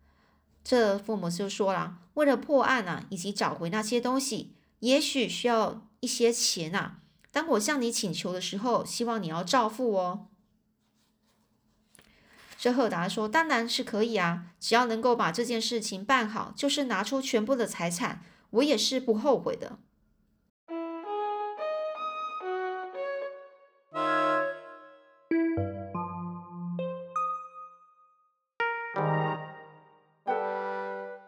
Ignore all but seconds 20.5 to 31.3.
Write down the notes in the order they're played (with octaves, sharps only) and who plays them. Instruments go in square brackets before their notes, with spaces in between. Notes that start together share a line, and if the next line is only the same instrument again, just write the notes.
[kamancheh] E4
G#4
D#5
D#6
F#4
C#5
[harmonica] D#3 F4 E5 [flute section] C#5
[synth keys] E4
G2
F3
C5
D#6
[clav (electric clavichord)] A#4
[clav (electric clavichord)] G#2 G3 [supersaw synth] D#3 A#5
[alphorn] G3 [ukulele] A4 F#5 G5 [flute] B4